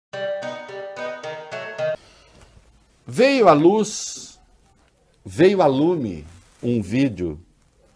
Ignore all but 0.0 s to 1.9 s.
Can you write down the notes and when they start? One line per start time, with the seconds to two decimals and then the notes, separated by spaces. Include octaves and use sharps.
0.13 G3
0.42 B3 D#4
0.69 G3
0.96 B3 D#4
1.23 D#3
1.52 F#3 A3
1.78 D#3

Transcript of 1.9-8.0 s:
Veio à luz, veio a lume um vídeo